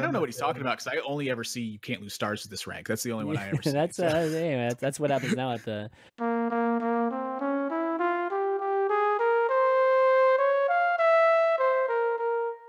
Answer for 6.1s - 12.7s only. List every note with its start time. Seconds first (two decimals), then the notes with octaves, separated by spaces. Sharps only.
6.20 A#3
6.50 A#3
6.80 A#3
7.11 C4
7.40 C#4
7.70 E4
7.99 F4
8.30 G4
8.59 G4
8.90 G#4
9.19 A#4
9.49 C5
10.39 C#5
10.69 F5
10.99 E5
11.59 C5
11.89 A#4
12.18 A#4